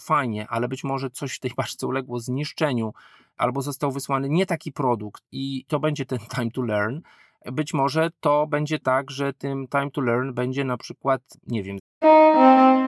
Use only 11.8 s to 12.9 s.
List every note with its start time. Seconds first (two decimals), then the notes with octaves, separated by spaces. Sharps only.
12.03 D#4
12.37 C4